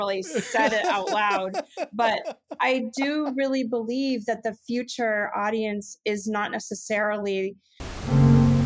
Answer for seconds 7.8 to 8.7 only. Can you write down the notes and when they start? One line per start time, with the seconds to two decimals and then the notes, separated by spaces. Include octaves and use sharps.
8.04 F#1 D#2 C#3 A3 A#3 C4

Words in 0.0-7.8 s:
really said it out loud but i do really believe that the future audience is not necessarily